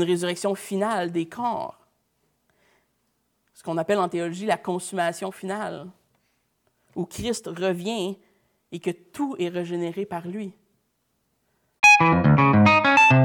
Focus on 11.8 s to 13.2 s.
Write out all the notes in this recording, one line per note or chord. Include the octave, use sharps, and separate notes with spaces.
G#5
E3
F2
D2
C#3
G#2
D#4
C#4
A5
C3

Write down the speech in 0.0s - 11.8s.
résurrection finale des corps. Ce qu'on appelle en théologie la consommation finale, où Christ revient et que tout est régénéré par lui.